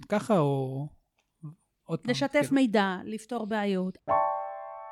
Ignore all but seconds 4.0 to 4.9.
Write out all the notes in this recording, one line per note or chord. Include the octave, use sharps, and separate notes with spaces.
D5 E5 G5 A5 C6 C#6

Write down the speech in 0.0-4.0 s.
ככה, או... עוד פעם, לשתף כאילו. מידע, לפתור בעיות.